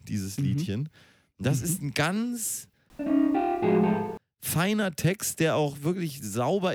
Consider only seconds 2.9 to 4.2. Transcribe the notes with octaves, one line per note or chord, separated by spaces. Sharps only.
D4
C#4 D#4
F4 G4
A2 F3 G#3 F#4 G#4
G4 A4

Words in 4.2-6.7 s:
feiner Text, der auch wirklich sauber